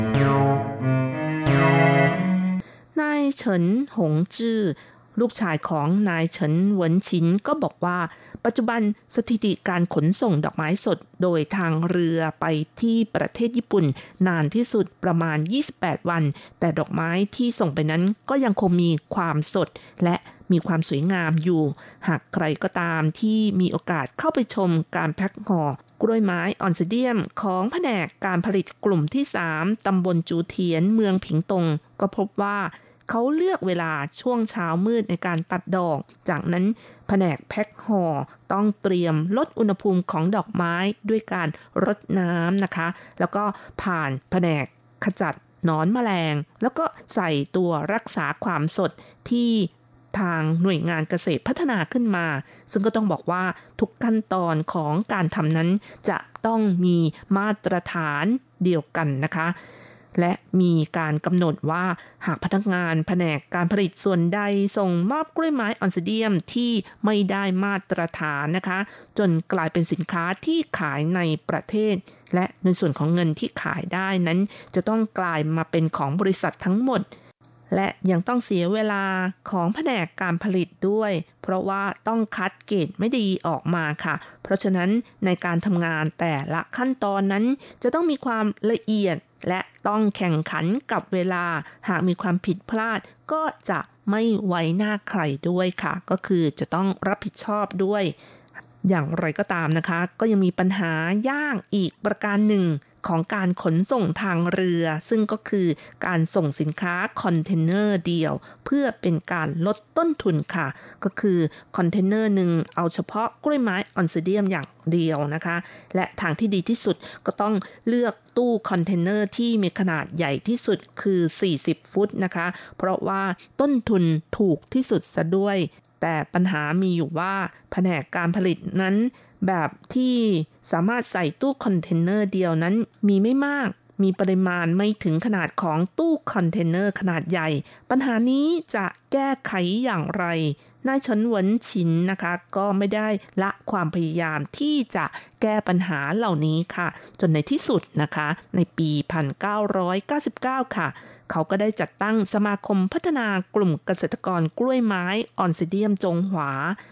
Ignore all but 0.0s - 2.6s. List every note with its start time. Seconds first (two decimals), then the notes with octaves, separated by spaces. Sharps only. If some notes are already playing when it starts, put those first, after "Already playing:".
Already playing: A2
0.14 C#3
0.81 C3
1.14 D#3
1.46 C#3 E3
2.14 F#3